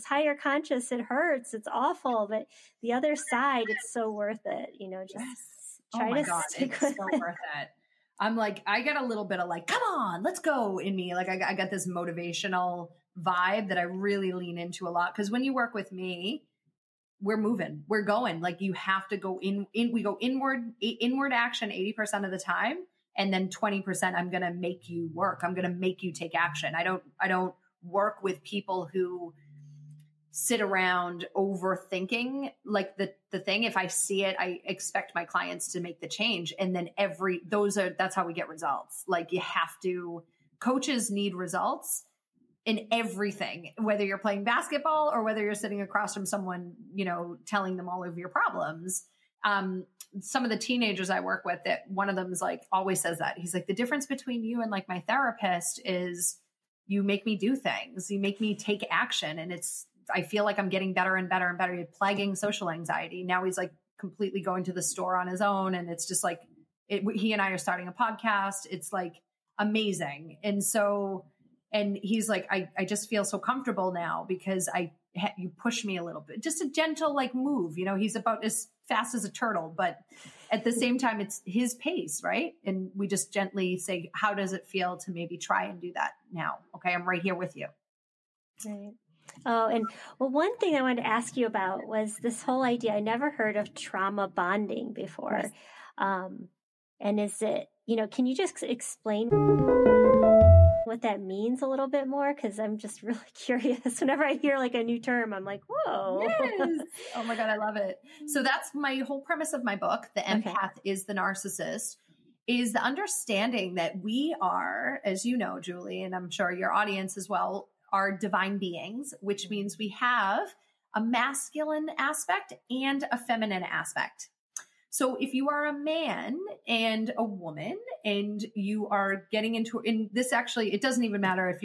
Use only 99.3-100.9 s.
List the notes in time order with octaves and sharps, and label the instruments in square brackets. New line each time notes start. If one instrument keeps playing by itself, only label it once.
[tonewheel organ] D3 [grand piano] G#4
[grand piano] G#4
[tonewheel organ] C4
[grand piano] B4
[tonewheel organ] A3 [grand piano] B4
[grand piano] C5
[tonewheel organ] A3
[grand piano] E5
[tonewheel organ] F2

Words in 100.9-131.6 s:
what that means a little bit more? Cause I'm just really curious. Whenever I hear like a new term, I'm like, whoa. Yes. oh my God, I love it. So that's my whole premise of my book. The empath okay. is the narcissist is the understanding that we are, as you know, Julie, and I'm sure your audience as well, are divine beings, which mm-hmm. means we have a masculine aspect and a feminine aspect. So if you are a man and a woman and you are getting into in this actually it doesn't even matter if